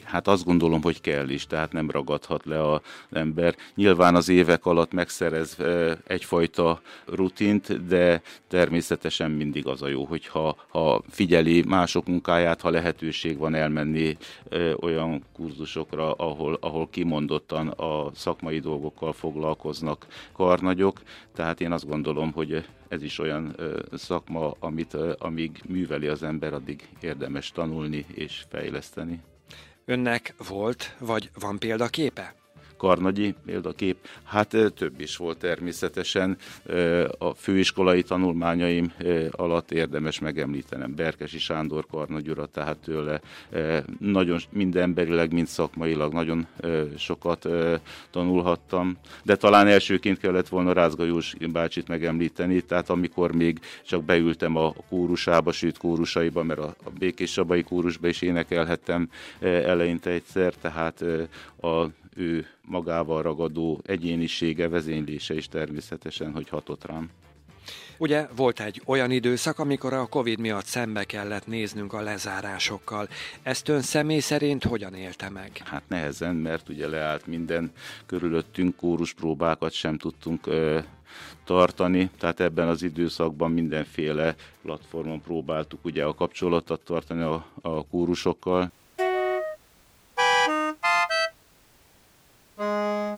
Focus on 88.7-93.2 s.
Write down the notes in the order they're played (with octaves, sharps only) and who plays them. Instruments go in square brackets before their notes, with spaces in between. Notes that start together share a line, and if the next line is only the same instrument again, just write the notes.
[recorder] F#4 [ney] E5
[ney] D#5
[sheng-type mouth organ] B4 G5 G#5 B5 D6
D#4
F5 A5 C6 D#6
E5 G6
[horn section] G#3